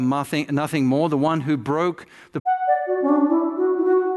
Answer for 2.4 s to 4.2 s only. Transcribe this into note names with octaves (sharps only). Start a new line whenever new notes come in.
F#5
D5
F#4
C#4
D4
E4
F#4
E4
F#4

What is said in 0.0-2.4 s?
nothing, nothing more? The one who broke the